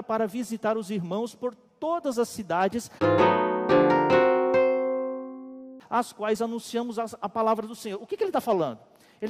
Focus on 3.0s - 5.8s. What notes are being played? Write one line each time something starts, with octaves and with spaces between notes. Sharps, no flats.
G#2 E3 F4
F#3 A3 B3 D#4
D3 F3 G4
A#4
C4 F#4
C5